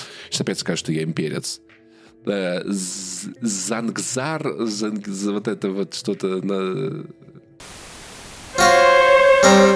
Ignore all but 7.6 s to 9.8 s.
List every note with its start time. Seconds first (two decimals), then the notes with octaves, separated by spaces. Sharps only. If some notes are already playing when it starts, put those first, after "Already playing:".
8.58 F4 F#4 C5 C#5 F5
9.43 G3 C4 A#4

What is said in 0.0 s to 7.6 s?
Сейчас опять скажу, что я имперец. Э, Зангзар, Занг, вот это вот что-то на...